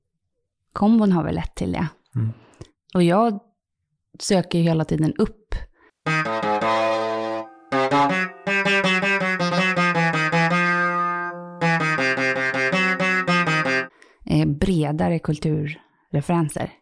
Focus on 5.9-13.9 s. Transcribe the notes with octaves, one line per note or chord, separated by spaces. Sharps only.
D#3
A2
G#2
A2
C3
C#3
F#3
G3
G3
F#3
G3
F#3
F3
F3
F#3
F3
E3
D#3
E3
F3
E3
D#3
C3
C3
C3
C3
F#3
F#3
F3
D#3
C3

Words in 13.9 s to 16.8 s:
eh, bredare kulturreferenser.